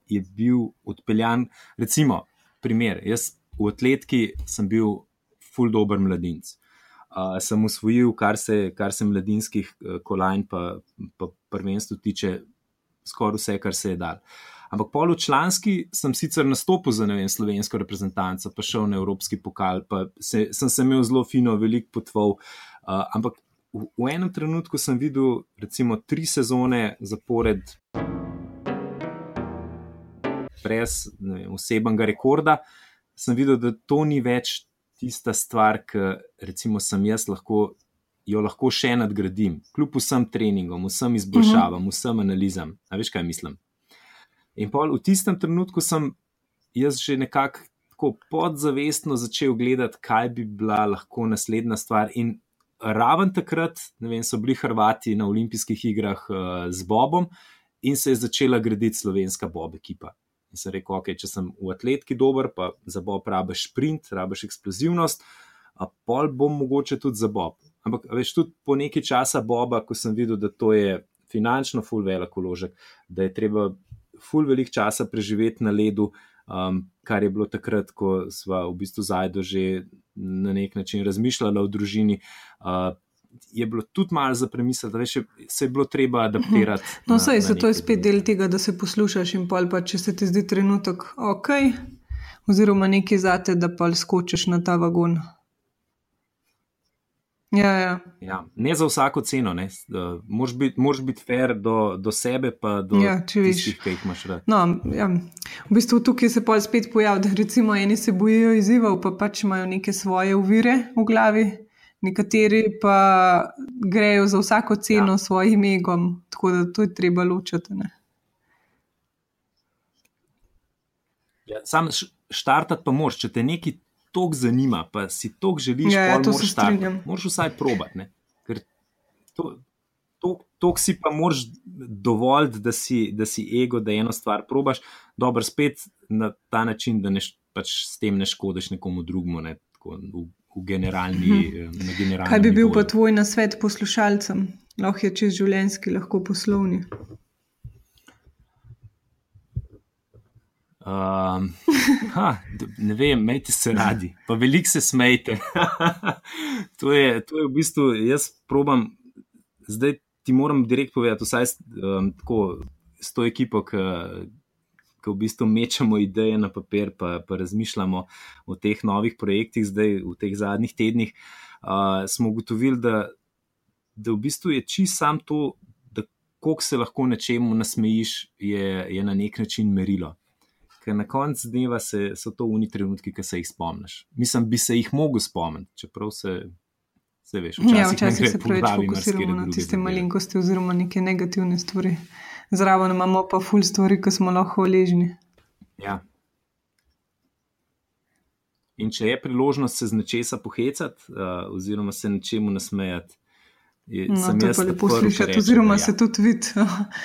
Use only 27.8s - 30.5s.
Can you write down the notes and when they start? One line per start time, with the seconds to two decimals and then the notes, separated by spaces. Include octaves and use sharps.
27.95 A#1 F2 A2 D#3 C#4 E4
28.66 C#3 F#3 G3 A#3 B3
29.01 E3 D#4
29.36 E2 A#2 G3
30.24 C3 A3 C#4 D4 E4 G4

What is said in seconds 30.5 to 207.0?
brez osebnega rekorda, sem videl, da to ni več tista stvar, ki recimo, sem jaz lahko. Jo lahko še nadgradim, kljub vsem treningom, vsem izboljšavam, mhm. vsem analizam. A veš, kaj mislim? In pol v tistem trenutku sem jaz že nekako podzavestno začel gledati, kaj bi bila lahko naslednja stvar. In raven takrat, ne vem, so bili Hrvati na olimpijskih igrah uh, z Bobom in se je začela graditi slovenska Bob ekipa. In sem rekel, ok, če sem v atletki dober, pa za Bob rabiš sprint, rabiš eksplozivnost, a pol bom mogoče tudi za Bob. Ampak veš, tudi po nekaj časa Boba, ko sem videl, da to je finančno ful velik uložek, da je treba ful velik časa preživeti na ledu, um, kar je bilo takrat, ko smo v bistvu zajdo že na nek način razmišljali o družini. Uh, Je bilo tudi malo za premisliti, da se je bilo treba adaptirati. No, sej, se to je spet del tega, da se poslušaš in pa, če se ti zdi trenutek ok, oziroma nekaj zate, da pa skočiš na ta vagon. Ja, ja. Ja, ne za vsako ceno. Moš biti bit fair do, do sebe, pa do ja, tistih, ki jih imaš rad. No, ja. V bistvu tukaj se pa spet pojavi, da recimo eni se bojijo izzivov, pa pač imajo neke svoje uvire v glavi, nekateri pa grejo za vsako ceno ja. svojim egom, tako da to je treba ločiti. Ja, sam štartati pa moraš, če te nekaj toliko zanima, pa si toliko želiš, ja, ja, to moraš stati. Moraš vsaj probati. Ker to, to, to si pa moraš dovoliti, da si, da si ego, da eno stvar probaš, dobro, spet na ta način, da ne, pač s tem ne škodiš nekomu drugemu. Ne, tako, v, v generalni, hm. generalni Kaj bi bil pa tvoj nasvet poslušalcem? Lahko je čez življenjski, lahko poslovni. Um, ha, ne vem, imejte se radi, pa veliko se smejte. to, je, to je v bistvu, jaz probam, zdaj ti moram direkt povedati, vsaj um, tako s to ekipo, ki v bistvu mečemo ideje na papir, pa, pa razmišljamo o teh novih projektih, zdaj v teh zadnjih tednih. Uh, smo ugotovili, da, da v bistvu je čist sam to, da koliko se lahko nečemu nasmejiš, je, je na nek način merilo ker na koncu dneva se, so to uni trenutki, ki se jih spomniš. Mislim, bi se jih mogel spomniti, čeprav se, se veš, včasih, ja, včasih se preveč fokusiramo na tiste malenkosti oziroma neke negativne stvari. Zraven imamo pa ful stvari, ki smo lahko hvaležni. Ja. In če je priložnost se z nečesa pohecati, uh, oziroma se nečemu nasmejati, je no, to pa lepo slišati, oziroma ja. se tudi vidi